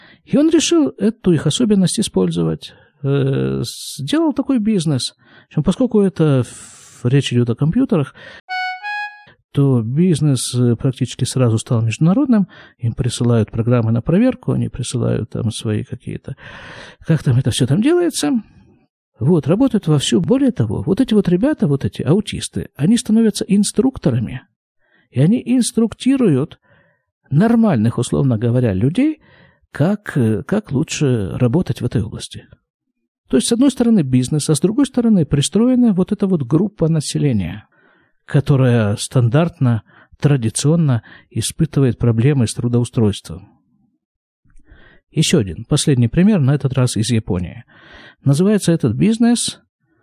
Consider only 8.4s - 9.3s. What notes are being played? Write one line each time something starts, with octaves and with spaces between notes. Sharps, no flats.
F#5
G#5